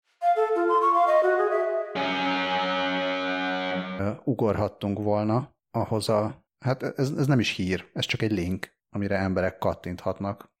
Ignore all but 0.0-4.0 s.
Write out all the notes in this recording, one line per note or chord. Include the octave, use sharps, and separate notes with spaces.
F5
A4
F4
C6
C#6
F5
D#5
F#4
G#4
E5
F#2 C#4